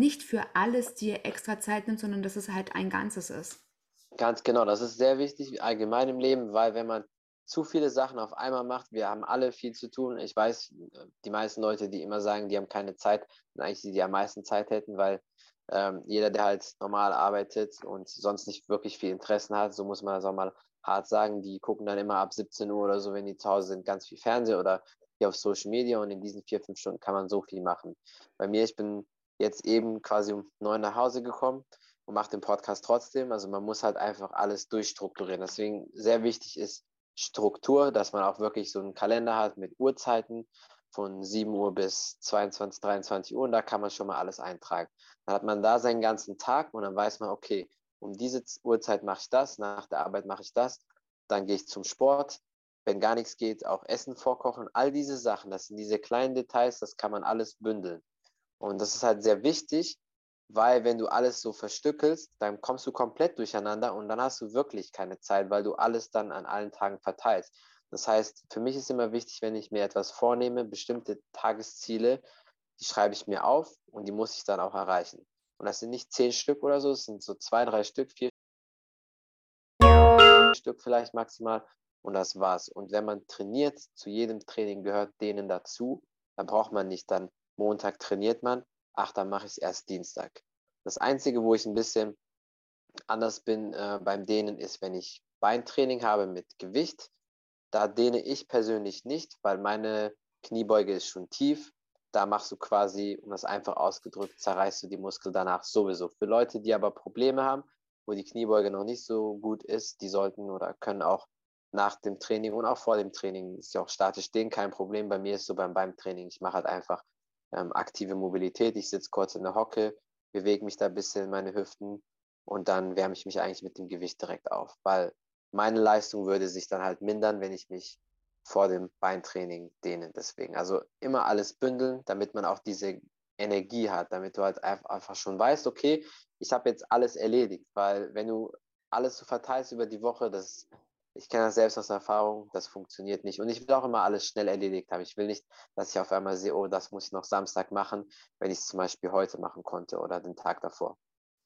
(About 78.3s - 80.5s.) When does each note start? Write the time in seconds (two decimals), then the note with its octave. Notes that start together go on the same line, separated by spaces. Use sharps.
79.81 D#2 A#3 C#5
80.18 G#4 E6 F6 F7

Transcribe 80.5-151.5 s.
Stück vielleicht maximal und das war's. Und wenn man trainiert, zu jedem Training gehört denen dazu, dann braucht man nicht dann Montag trainiert man, ach, dann mache ich es erst Dienstag. Das Einzige, wo ich ein bisschen anders bin äh, beim Dehnen, ist, wenn ich Beintraining habe mit Gewicht. Da dehne ich persönlich nicht, weil meine Kniebeuge ist schon tief. Da machst du quasi, um das einfach ausgedrückt, zerreißt du die Muskel danach sowieso. Für Leute, die aber Probleme haben, wo die Kniebeuge noch nicht so gut ist, die sollten oder können auch nach dem Training und auch vor dem Training, ist ja auch statisch stehen, kein Problem. Bei mir ist so beim, beim Training, ich mache halt einfach ähm, aktive Mobilität. Ich sitze kurz in der Hocke, bewege mich da ein bisschen meine Hüften und dann wärme ich mich eigentlich mit dem Gewicht direkt auf, weil meine Leistung würde sich dann halt mindern, wenn ich mich vor dem Beintraining dehne. Deswegen, also immer alles bündeln, damit man auch diese Energie hat, damit du halt einfach schon weißt, okay, ich habe jetzt alles erledigt, weil wenn du alles so verteilst über die Woche, das, ich kenne das selbst aus Erfahrung, das funktioniert nicht. Und ich will auch immer alles schnell erledigt haben. Ich will nicht, dass ich auf einmal sehe, oh, das muss ich noch Samstag machen, wenn ich es zum Beispiel heute machen konnte oder den Tag davor.